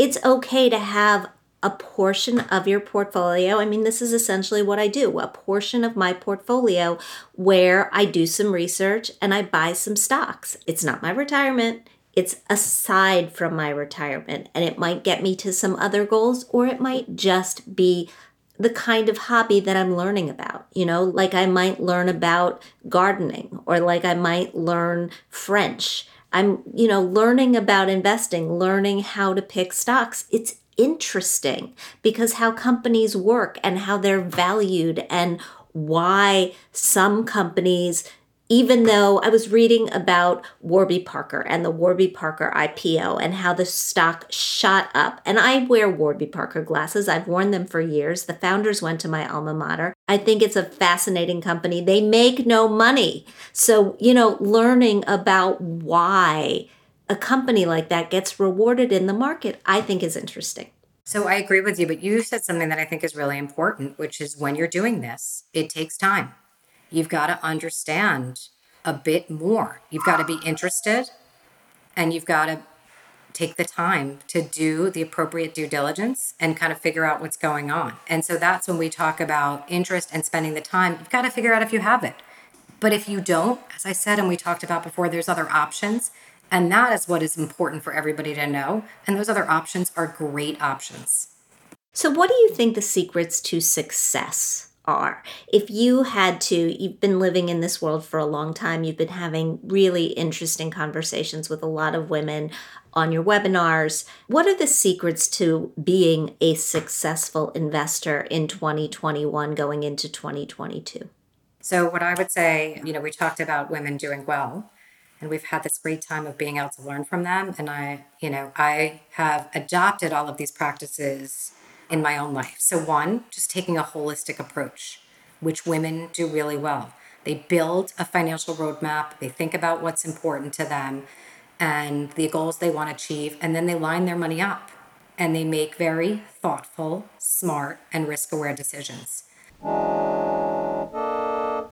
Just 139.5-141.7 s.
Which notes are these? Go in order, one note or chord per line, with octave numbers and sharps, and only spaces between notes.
E3 F#3 G#3 C#4 D4
A#3 D4 A4 D#5